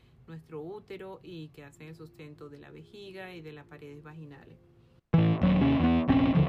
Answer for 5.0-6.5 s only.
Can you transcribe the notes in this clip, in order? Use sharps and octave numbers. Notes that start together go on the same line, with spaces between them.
A2 E3
D#1 F#3
D#2 C3 C#4
E2 B3
F1 A#1 C4 C#4
D#2 D3 F3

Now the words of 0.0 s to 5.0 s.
nuestro útero y que hacen el sustento de la vejiga y de las paredes vaginales.